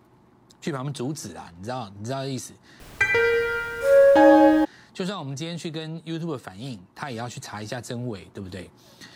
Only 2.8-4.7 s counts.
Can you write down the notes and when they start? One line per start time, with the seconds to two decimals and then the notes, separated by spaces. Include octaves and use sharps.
3.01 G6 B6 D7
3.14 A#4
3.83 C#5
4.15 D#4 G#5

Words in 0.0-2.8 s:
去把他们阻止啊！你知道你知道意思？